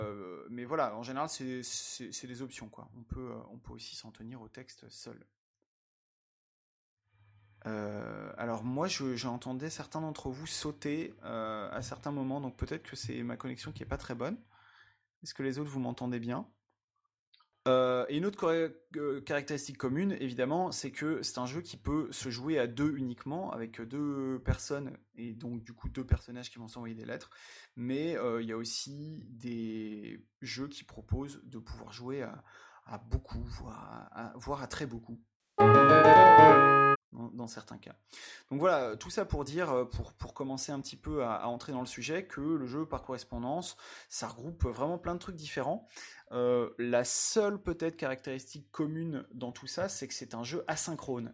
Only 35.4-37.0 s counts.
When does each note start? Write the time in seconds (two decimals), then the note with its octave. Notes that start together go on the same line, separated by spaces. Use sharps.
35.59 A2 G#4
35.74 C#3
35.89 D#3
36.04 D#3 A4
36.16 F#3
36.26 E3
36.38 D#3
36.48 C#3 G#4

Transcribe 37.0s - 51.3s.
dans, certains cas. Donc voilà, tout ça pour dire, euh, pour, pour commencer un petit peu à, entrer dans le sujet, que le jeu par correspondance, ça regroupe vraiment plein de trucs différents. Euh, la seule peut-être caractéristique commune dans tout ça, c'est que c'est un jeu asynchrone,